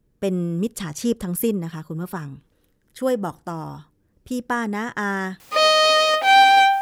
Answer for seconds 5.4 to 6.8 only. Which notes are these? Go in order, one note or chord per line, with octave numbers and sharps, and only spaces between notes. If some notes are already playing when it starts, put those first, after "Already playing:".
D#5
G5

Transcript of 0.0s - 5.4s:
เป็นมิจฉาชีพทั้งสิ้นนะคะ คุณผู้ฟังช่วยบอกต่อพี่ป้าน้าอา